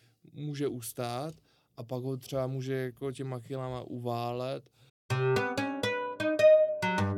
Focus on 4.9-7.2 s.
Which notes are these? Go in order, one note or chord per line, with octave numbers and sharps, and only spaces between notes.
C3
B3
C#4
B4
D#4
D#5
F#3
G2